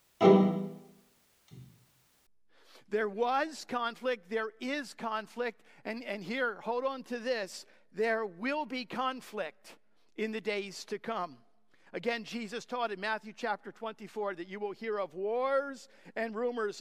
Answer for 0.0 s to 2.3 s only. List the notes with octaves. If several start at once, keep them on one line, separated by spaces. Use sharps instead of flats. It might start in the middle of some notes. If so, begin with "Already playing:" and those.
D#3 E3 G3 G#3 B3 E4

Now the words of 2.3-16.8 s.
There was conflict, there is conflict, and, and here, hold on to this there will be conflict in the days to come. Again, Jesus taught in Matthew chapter 24 that you will hear of wars and rumors